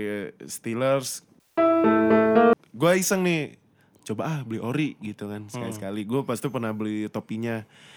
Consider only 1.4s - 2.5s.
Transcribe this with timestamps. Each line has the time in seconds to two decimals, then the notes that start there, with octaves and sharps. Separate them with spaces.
1.57 E4
1.84 A3
2.10 A3
2.35 A#3